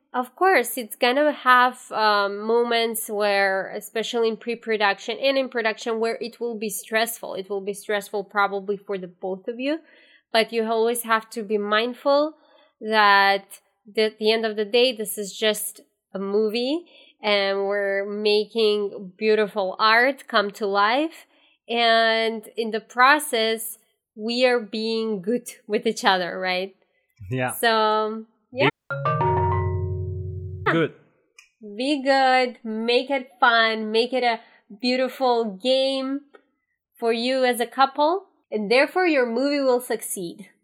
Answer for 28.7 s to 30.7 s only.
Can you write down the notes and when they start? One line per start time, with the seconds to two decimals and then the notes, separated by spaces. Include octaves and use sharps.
28.90 C#3
29.05 A#2 D#3
29.21 F#2
29.37 F#2
29.52 G#2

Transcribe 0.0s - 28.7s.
of course, it's gonna have um, moments where, especially in pre-production and in production, where it will be stressful. It will be stressful probably for the both of you, but you always have to be mindful that at the end of the day, this is just a movie, and we're making beautiful art come to life, and in the process, we are being good with each other, right? Yeah. So yeah.